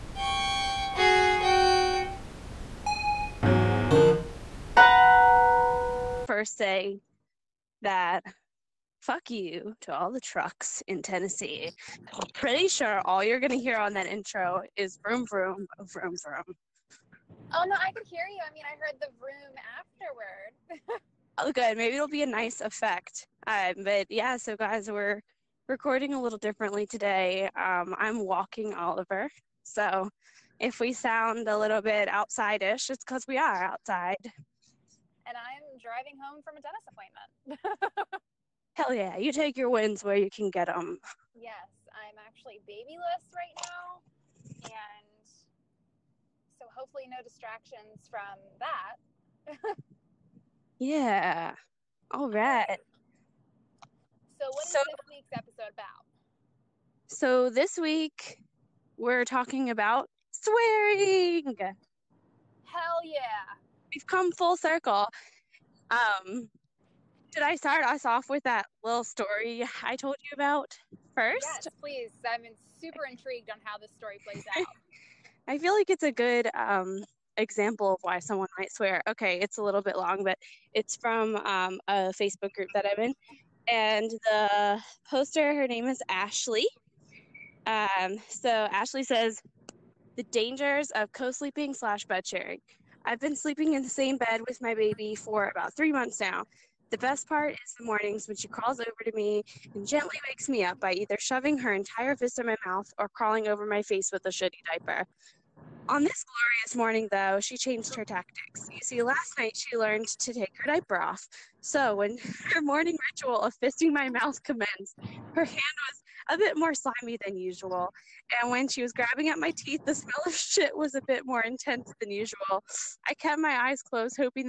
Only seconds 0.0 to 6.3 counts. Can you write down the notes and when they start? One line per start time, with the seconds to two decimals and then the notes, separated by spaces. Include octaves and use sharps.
0.17 G5 C#6
0.95 F#4 G#4
1.41 F#4 G5
2.86 G#5
3.43 E2 G#2 F#3
3.91 D3 D#3 F3
4.77 B4 F#5 A#5